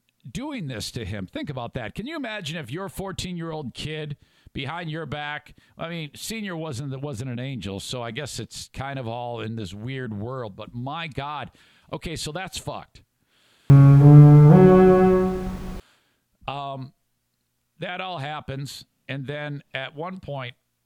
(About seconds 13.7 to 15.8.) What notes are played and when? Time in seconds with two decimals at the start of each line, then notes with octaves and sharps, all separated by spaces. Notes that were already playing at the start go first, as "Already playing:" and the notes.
Already playing: C#3
14.04 D3
14.52 F#3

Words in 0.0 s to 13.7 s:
doing this to him. Think about that. Can you imagine if your 14 year old kid behind your back? I mean, senior wasn't wasn't an angel, so I guess it's kind of all in this weird world. But my God, okay, so that's fucked.